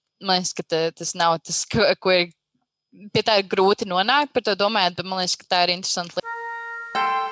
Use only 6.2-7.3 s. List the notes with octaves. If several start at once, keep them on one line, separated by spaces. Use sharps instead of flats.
A#4
A4 G5 C6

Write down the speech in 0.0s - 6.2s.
man liekas, ka tas nav tas, ko, ko ir. Pie tā ir grūti nonākt, par to domājot, bet man liekas, ka tā ir interesanta